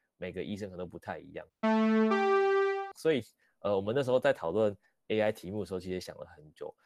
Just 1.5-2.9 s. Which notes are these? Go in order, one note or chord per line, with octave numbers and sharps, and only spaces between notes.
A3
G4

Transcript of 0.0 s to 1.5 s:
每个医生可能不太一样。